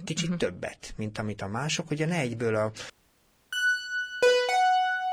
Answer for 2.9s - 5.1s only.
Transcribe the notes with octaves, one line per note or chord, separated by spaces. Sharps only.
F#6
B4
F#5